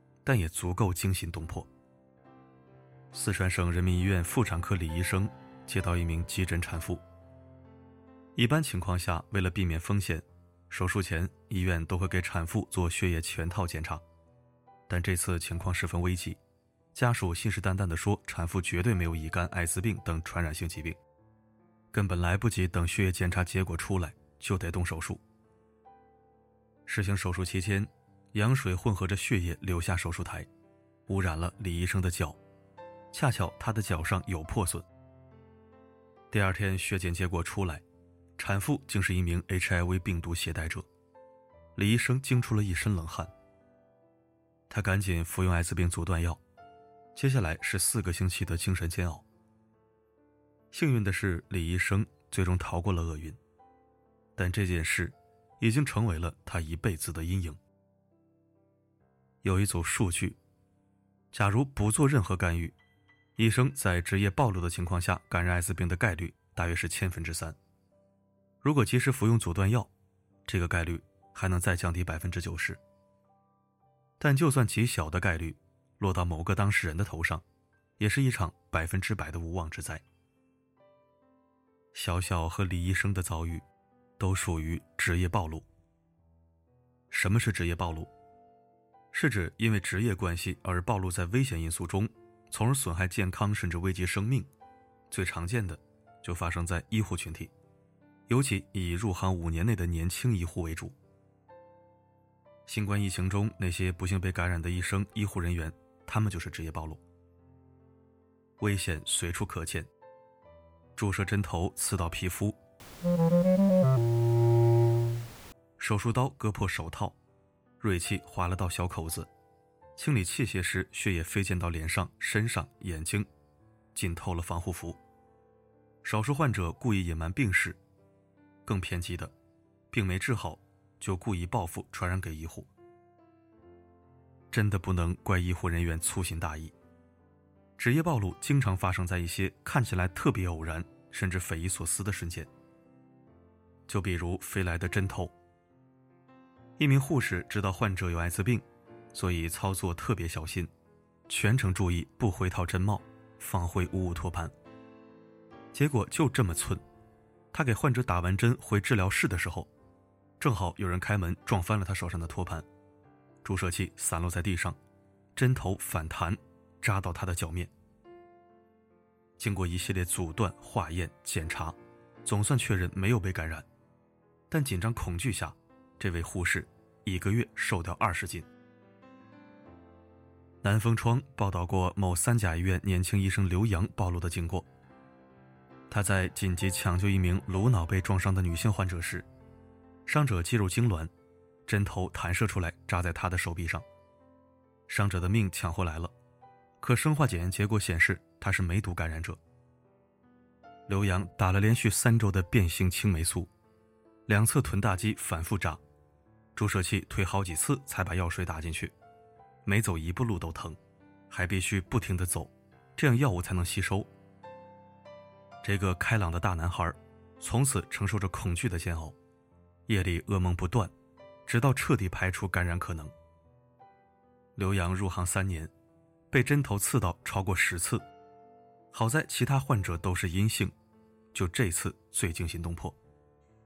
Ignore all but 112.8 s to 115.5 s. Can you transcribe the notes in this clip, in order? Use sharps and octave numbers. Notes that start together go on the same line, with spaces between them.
F3
E3
F3
F#3
G3
F#3
C3
A#2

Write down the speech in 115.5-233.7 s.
手术刀割破手套，锐器划了道小口子，清理器械时血液飞溅到脸上、身上、眼睛，浸透了防护服。少数患者故意隐瞒病史，更偏激的，病没治好就故意报复传染给医护。真的不能怪医护人员粗心大意，职业暴露经常发生在一些看起来特别偶然。甚至匪夷所思的瞬间，就比如飞来的针头。一名护士知道患者有艾滋病，所以操作特别小心，全程注意不回套针帽，放回无误托盘。结果就这么寸，他给患者打完针回治疗室的时候，正好有人开门撞翻了他手上的托盘，注射器散落在地上，针头反弹扎到他的脚面。经过一系列阻断、化验、检查，总算确认没有被感染，但紧张恐惧下，这位护士一个月瘦掉二十斤。南风窗报道过某三甲医院年轻医生刘洋暴露的经过。他在紧急抢救一名颅脑被撞伤的女性患者时，伤者肌肉痉挛，针头弹射出来扎在他的手臂上，伤者的命抢回来了。可生化检验结果显示他是梅毒感染者。刘洋打了连续三周的变性青霉素，两侧臀大肌反复扎，注射器推好几次才把药水打进去，每走一步路都疼，还必须不停的走，这样药物才能吸收。这个开朗的大男孩，从此承受着恐惧的煎熬，夜里噩梦不断，直到彻底排除感染可能。刘洋入行三年。被针头刺到超过十次，好在其他患者都是阴性，就这次最惊心动魄。